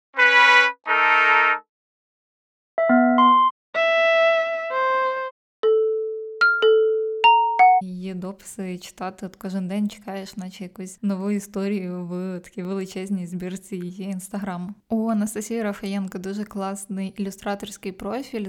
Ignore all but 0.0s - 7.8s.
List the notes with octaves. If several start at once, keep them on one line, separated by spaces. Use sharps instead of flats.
C#4 B4
A3 D#4 A4 A#4
E5
B3
C6
E5
C5
A4
F6
A4
A#5
F#5